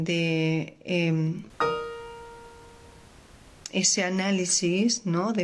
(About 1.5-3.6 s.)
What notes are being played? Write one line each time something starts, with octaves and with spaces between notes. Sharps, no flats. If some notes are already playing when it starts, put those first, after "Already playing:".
A#4 A#5 D#6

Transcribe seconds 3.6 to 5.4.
ese análisis, ¿no? De